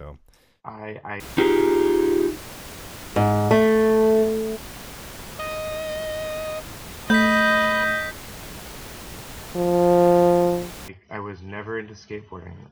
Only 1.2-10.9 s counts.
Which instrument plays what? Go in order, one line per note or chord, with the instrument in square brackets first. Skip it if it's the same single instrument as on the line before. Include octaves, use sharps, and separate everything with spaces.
[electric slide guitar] D#4 F4 G4 G#4
[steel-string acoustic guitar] G#2
A3
[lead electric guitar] D#5
[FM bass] A3 [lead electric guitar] B4 [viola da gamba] D#5 [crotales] G6 B6
[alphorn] F3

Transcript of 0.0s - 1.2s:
So. I,